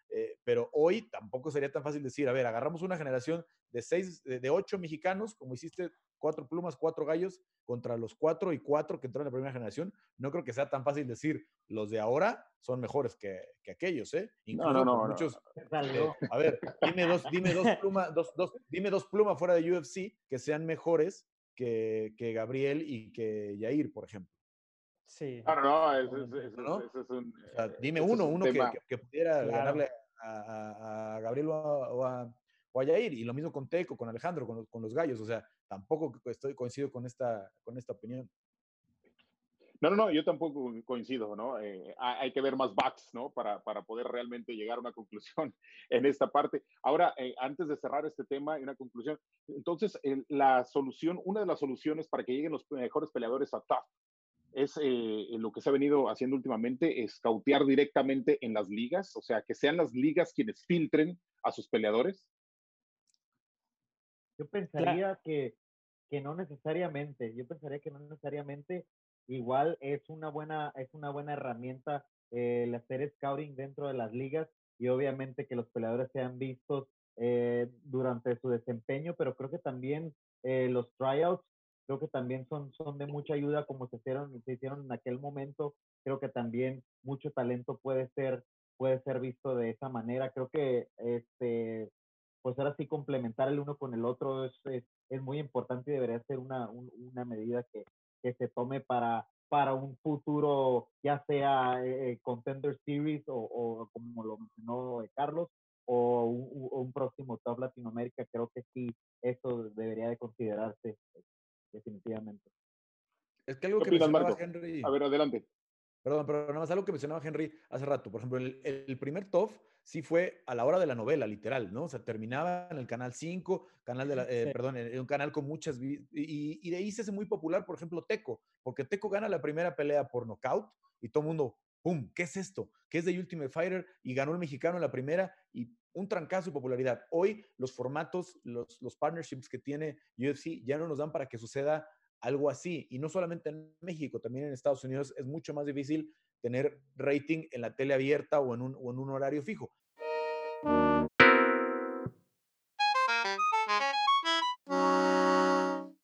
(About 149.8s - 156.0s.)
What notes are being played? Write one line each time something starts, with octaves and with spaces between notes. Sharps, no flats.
A#4 D#5
D#2 D#3 F#3 D4
B3 C4 E4 F#4 A#4 B4
G#5
C5
A#3
G3
D#6
A4
G#3
C#4
G#5
C#6
E4
B5
F#3 C#4 D#4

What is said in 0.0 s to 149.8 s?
Eh, pero hoy tampoco sería tan fácil decir, a ver, agarramos una generación de seis, de, de ocho mexicanos, como hiciste cuatro plumas, cuatro gallos, contra los cuatro y cuatro que entraron en la primera generación, no creo que sea tan fácil decir los de ahora son mejores que, que aquellos, ¿eh? Incluso no, no, no, muchos. Eh, a ver, dime dos, dime dos plumas, dos, dos, dime dos plumas fuera de UFC que sean mejores que, que Gabriel y que Yair, por ejemplo. Sí. Ah, no, no, eso, eso, ¿no? eso es un. O sea, dime uno, uno que, que, pudiera claro. ganarle a, a, a Gabriel o a, o a, o a Yair. Y lo mismo con Teco, con Alejandro, con, los gallos. O sea, tampoco estoy coincido con esta, con esta opinión. No, no, no, yo tampoco coincido, ¿no? Eh, hay que ver más backs, ¿no? Para, para, poder realmente llegar a una conclusión en esta parte. Ahora, eh, antes de cerrar este tema y una conclusión, entonces, la solución, una de las soluciones para que lleguen los mejores peleadores a TAF es eh, lo que se ha venido haciendo últimamente, es cautear directamente en las ligas, o sea, que sean las ligas quienes filtren a sus peleadores. Yo pensaría que, que no necesariamente, yo pensaría que no necesariamente igual es una buena, es una buena herramienta eh, el hacer scouting dentro de las ligas y obviamente que los peleadores sean vistos eh, durante su desempeño, pero creo que también eh, los tryouts creo que también son, son de mucha ayuda como se hicieron, se hicieron en aquel momento. Creo que también mucho talento puede ser, puede ser visto de esa manera. Creo que este, pues ahora sí complementar el uno con el otro es, es, es muy importante y debería ser una, un, una medida que, que se tome para, para un futuro, ya sea eh, Contender Series o, o, como lo mencionó Carlos, o un, un, próximo Top Latinoamérica, creo que sí, eso debería de considerarse definitivamente. Es que algo que mencionaba? Henry. A ver, adelante. Perdón, pero nada más algo que mencionaba Henry hace rato. Por ejemplo, el, el, primer TOF sí fue a la hora de la novela, literal, ¿no? O sea, terminaba en el canal 5, canal de la, eh, sí. perdón, en un canal con muchas. Y, y, de ahí se hace muy popular, por ejemplo, Teco, porque Teco gana la primera pelea por nocaut y todo el mundo, ¡pum! ¿Qué es esto? ¿Qué es de Ultimate Fighter? Y ganó el mexicano en la primera y un trancazo de popularidad. Hoy los formatos, los, los partnerships que tiene UFC ya no nos dan para que suceda algo así. Y no solamente en México, también en Estados Unidos es mucho más difícil tener rating en la tele abierta o en un, o en un horario fijo.